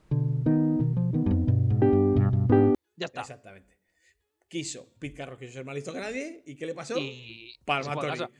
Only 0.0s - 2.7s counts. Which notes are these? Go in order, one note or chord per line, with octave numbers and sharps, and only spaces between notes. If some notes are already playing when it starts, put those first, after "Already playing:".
B2 D3
D#3 B3 D#4
B2 D#3
F3
D#3 B3 D#4
G2
F2
G2 B2
G#2
B3 D4 G4
G2
G2 B2
G2
G#2 B3 D4 G4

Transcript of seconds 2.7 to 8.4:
Ya está. Exactamente quiso, Pete Carroll quiso ser más listo que nadie, ¿y qué le pasó? Y... Palmatori.